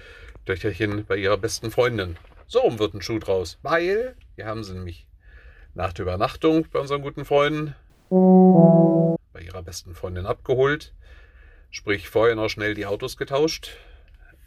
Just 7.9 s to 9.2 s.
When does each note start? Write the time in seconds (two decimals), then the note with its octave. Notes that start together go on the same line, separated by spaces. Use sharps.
8.12 F#3
8.54 E3